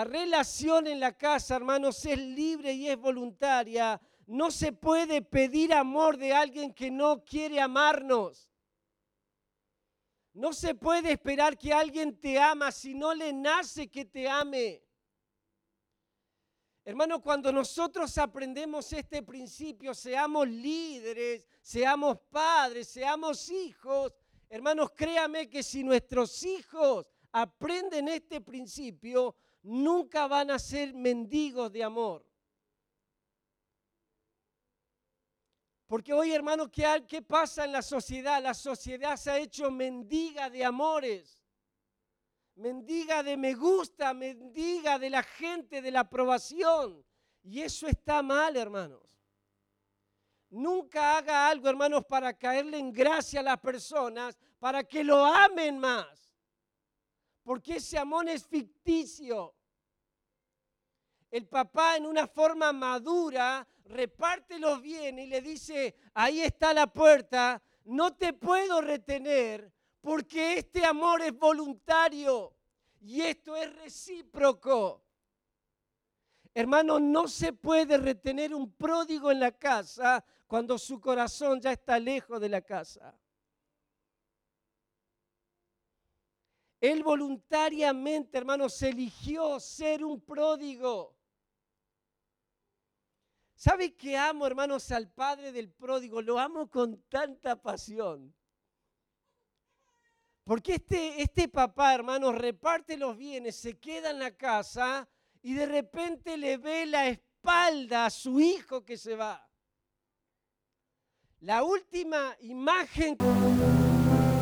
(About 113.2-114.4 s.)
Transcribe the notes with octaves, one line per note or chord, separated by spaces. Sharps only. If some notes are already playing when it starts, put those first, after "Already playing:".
Already playing: G2 B3
E2 C3
C4